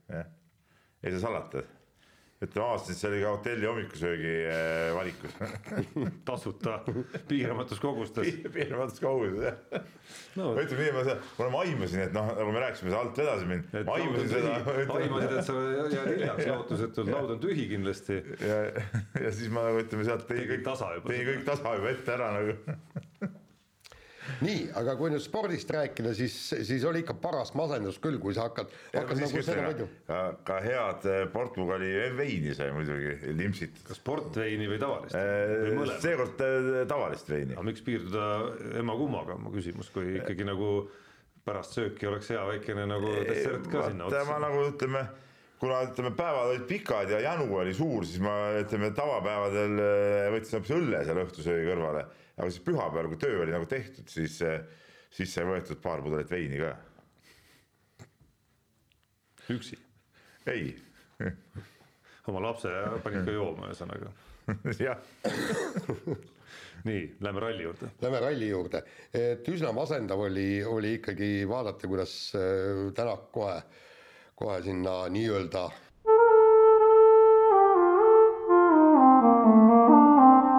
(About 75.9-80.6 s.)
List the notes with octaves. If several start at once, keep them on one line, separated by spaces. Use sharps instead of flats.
A4
A#4
A4
A4
G4
F4
A4
F4
D#4
C4
A#3
A3
A#3
D#4
D4
C4
C4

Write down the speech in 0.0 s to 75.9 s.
jah. ei saa salata. Ütleme avastasin, et see oli ka hotelli hommikusöögi eh, valikus. tasuta piiramatus kogustes. piiramatus koguses, jah. no ma ütlen nii, ma ma aimasin, et noh, nagu me rääkisime, sa alt vedasid mind, ma aimasin seda. aimasid, et sa jääd hiljaks lootusetult, laud on tühi kindlasti. ja, ja siis ma nagu ütleme sealt Tegid kõik tasa juba seda. kõik tasa juba ette ära nagu. nii, aga kui nüüd spordist rääkida, siis, siis oli ikka paras masendus küll, kui sa hakkad, hakkad nagu seda võidu. ka, ka head eh, Portugali veini sai muidugi limpsitud. kas portveini või tavalist? mõlemat? seekord eh, tavalist veini aga. miks piirduda ema-kummaga, on mu küsimus, kui ikkagi nagu pärast sööki oleks hea väikene nagu dessert ka sinna vaata ma otsa. nagu ütleme, kuna ütleme, päevad olid pikad ja janu oli suur, siis ma ütleme tavapäevadel eh, võtsin hoopis õlle seal õhtusöögi kõrvale, aga siis pühapäeval, kui töö oli nagu tehtud, siis, siis sai võetud paar pudelit veini ka. üksi, ei, oma lapse panid ka jooma, ühesõnaga. jah, nii, lähme ralli juurde. Lähme ralli juurde, et üsna masendav oli, oli ikkagi vaadata, kuidas äh, Tänak kohe, kohe sinna nii-öelda.